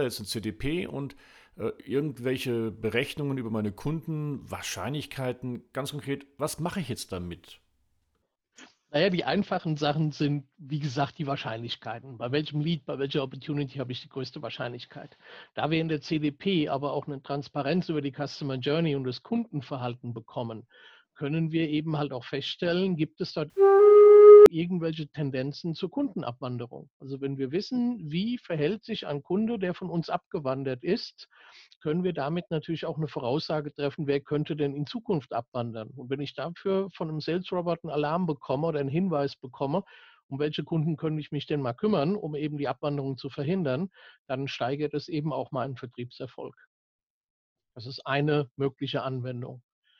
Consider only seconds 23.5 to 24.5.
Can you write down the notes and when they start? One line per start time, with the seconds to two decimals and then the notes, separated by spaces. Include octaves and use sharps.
23.58 G4
23.79 G#4